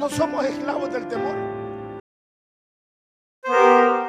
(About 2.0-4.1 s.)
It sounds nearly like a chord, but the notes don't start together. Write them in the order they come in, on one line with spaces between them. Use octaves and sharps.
C5 B3 A#4 G4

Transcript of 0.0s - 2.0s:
no somos esclavos del temor.